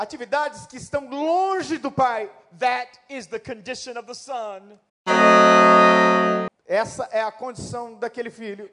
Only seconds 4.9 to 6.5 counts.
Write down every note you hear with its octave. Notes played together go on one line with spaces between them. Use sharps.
F#3 A3 C4 D#5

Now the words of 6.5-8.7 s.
Essa é a condição daquele filho.